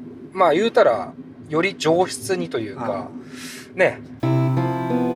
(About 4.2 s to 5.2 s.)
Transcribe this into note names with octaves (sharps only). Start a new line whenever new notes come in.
C3 E4
F3 E4
B3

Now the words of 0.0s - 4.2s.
まあ言うたらより上質にというかね